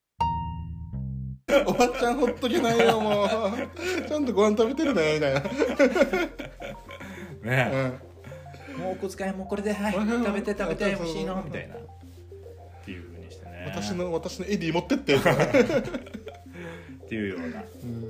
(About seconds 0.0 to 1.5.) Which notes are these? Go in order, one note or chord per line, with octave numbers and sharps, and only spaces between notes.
D1 E2 A#5
C2